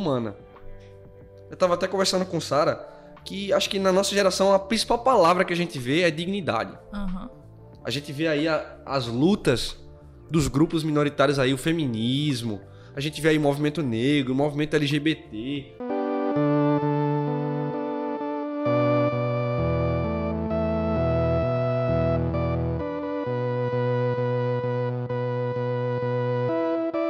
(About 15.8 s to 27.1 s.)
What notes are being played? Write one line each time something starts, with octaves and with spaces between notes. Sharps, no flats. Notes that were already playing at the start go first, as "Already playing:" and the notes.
Already playing: B3
D4 G4
D3 A4
D3
B3
D4
D4
B2 D5
B2
E2
A3
E2 E5
B2
B2
E2
B2 D5
D4 B4
B4
B2
B2
B2
B2
B2 B4
B2
B2
E4
E4 D5